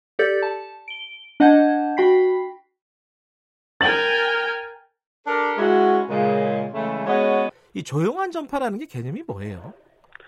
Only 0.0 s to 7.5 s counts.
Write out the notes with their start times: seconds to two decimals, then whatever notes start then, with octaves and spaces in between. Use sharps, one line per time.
0.19 G4 A4 D5 G6 A6 C#7
0.42 A5
0.88 D7 G7
1.40 D4 D#5 F#5 A5 G6 G#6
1.97 F#4 G5 B5 B6 C7
3.81 A#4 G5 G#5 A6 F#7
5.27 D4 G4 A4 A#4
5.58 G#3 C#4 E4 F#4
6.10 A#2 C#3 G#3
6.72 C#3 E3 G#3 A3
7.07 G#3 B3 C#4 F#4 C#5 D#5